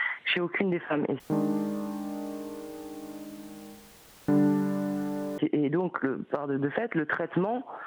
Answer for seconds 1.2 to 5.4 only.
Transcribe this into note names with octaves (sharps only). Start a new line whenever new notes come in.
D#3 G#3 D4
D3 G3 D4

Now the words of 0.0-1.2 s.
chez aucune des femmes.